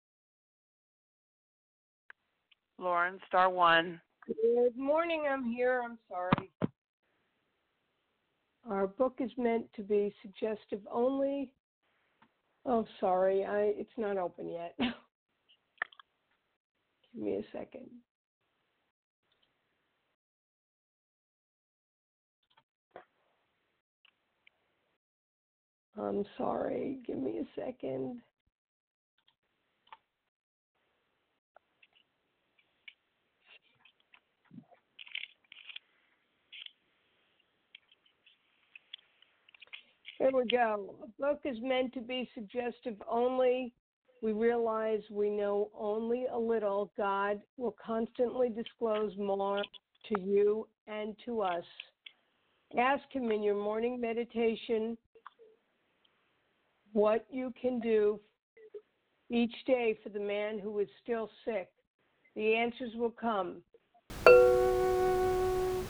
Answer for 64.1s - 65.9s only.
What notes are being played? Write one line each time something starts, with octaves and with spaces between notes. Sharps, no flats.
F#4 B4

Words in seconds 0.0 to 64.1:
Lauren, star one. Good morning. I'm here. I'm sorry. Our book is meant to be suggestive only. Oh, sorry. I it's not open yet. Give me a second. I'm sorry. Give me a second. Here we go. A book is meant to be suggestive only. We realize we know only a little. God will constantly disclose more to you and to us. Ask Him in your morning meditation what you can do each day for the man who is still sick. The answers will come.